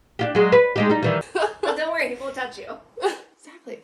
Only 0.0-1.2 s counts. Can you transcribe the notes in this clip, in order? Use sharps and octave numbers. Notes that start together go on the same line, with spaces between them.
D4 F4 G4
F#3 G#3
B4
G#3 D#4 G4
G3 D#4
D#3 E3 G3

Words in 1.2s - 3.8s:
but don't worry, he won't touch you. exactly.